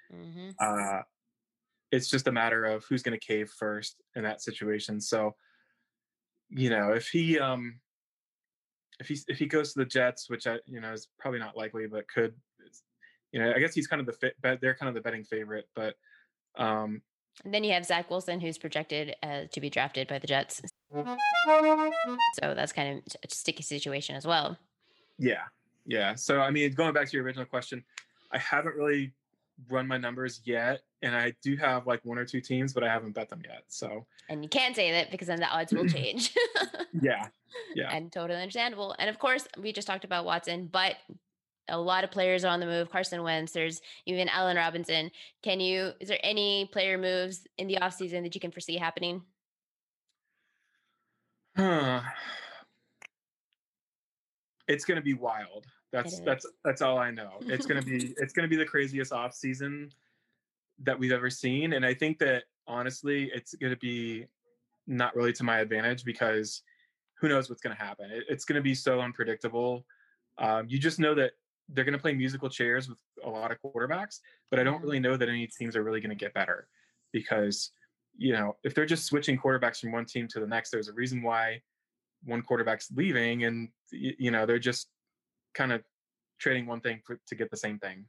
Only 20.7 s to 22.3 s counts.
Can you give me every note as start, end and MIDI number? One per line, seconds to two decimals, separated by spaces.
20.93 21.00 50
21.05 21.13 59
21.18 21.31 80
21.34 21.43 77
21.47 21.59 63
21.61 21.73 63
21.77 21.88 63
21.91 22.04 76
22.06 22.14 59
22.19 22.27 82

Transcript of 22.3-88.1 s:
So that's kind of a sticky situation as well. Yeah. Yeah. So, I mean, going back to your original question, I haven't really run my numbers yet. And I do have like one or two teams, but I haven't bet them yet. So, and you can't say that because then the odds will change. yeah. Yeah. And totally understandable. And of course, we just talked about Watson, but a lot of players are on the move. Carson Wentz, there's even Allen Robinson. Can you, is there any player moves in the offseason that you can foresee happening? Huh. It's going to be wild. That's that's that's all I know. It's going to be it's going to be the craziest off season that we've ever seen and I think that honestly it's going to be not really to my advantage because who knows what's going to happen. It, it's going to be so unpredictable. Um, you just know that they're going to play musical chairs with a lot of quarterbacks, but I don't really know that any teams are really going to get better because you know if they're just switching quarterbacks from one team to the next, there's a reason why one quarterback's leaving, and you know they're just kind of trading one thing for, to get the same thing.